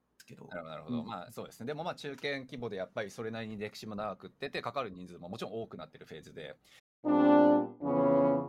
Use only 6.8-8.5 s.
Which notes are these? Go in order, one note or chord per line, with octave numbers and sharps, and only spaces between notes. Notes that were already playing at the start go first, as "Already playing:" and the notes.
A#2 G3 B3 C4 D4
F2 C#3 E3 B3 C#4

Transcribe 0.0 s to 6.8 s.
けど。なるほど、なるほど。うんまあそうですね。でもまあ中堅規模でやっぱりそれなりに歴史も長くってて、かかる人数ももちろん多くなってるフェーズで。